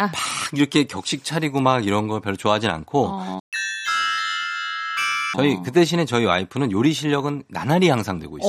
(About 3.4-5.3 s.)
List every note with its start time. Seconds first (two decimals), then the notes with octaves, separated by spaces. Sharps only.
3.53 G6 A6 A#6 E7
3.85 E6 F6 G#6 C7 G7
4.14 G6 A#6
4.97 D6 G6 C#7 D7 E7 F#7